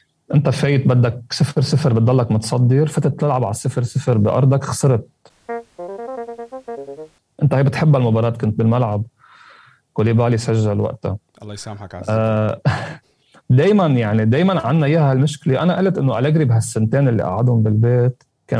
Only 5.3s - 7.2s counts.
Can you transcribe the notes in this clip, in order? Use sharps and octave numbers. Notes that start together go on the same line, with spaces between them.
A#3
F3
G3
A#3
C4
A#3
A#3
A#3
C4
A#3
C#3
C#3
D#3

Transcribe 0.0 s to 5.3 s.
أنت فايت بدك صفر صفر بتضلك متصدر. فتت تلعب على الصفر صفر بأرضك خسرت.